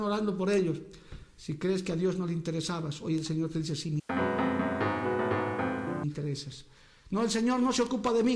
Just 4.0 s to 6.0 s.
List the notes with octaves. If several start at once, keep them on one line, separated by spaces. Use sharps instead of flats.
F2
F#2 B2 G#3 B3 F#4 B4
F2
F#2
G#2
B2 G#3 B3 F#4 B4
A2
G#2
F2
D3 F3